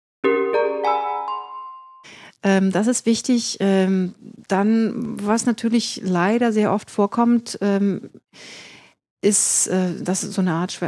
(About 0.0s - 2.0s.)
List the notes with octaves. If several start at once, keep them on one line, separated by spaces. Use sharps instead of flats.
C#4 G4 A#4
G#4 D5 A#5
F#5 G#5 A#5 B5 E6
C6